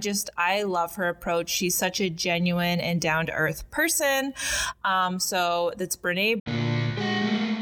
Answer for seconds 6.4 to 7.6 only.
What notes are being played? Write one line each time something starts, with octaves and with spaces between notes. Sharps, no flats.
D2 A#2 D3
G#3 G4 F#5
A3 A#3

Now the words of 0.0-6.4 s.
just, I love her approach. She's such a genuine and down to earth person. Um, so that's Brene